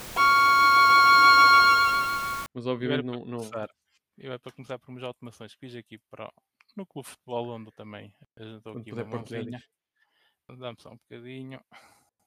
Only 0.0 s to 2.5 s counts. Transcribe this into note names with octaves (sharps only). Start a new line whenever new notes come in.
C#6 F6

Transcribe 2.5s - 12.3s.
Mas obviamente não. não... Eu é para começar por umas automações que fiz aqui para, no Clube Futebol onde também. Estou aqui uma mãozinha. Dá-me só um bocadinho.